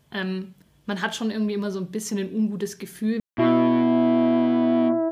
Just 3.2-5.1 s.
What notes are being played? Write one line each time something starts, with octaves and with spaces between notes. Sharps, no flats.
B2 E4